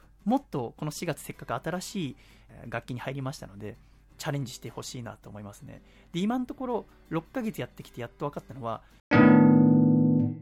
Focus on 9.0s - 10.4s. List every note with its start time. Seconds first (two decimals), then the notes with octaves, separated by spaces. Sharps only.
9.11 A2 D#3 B3 D4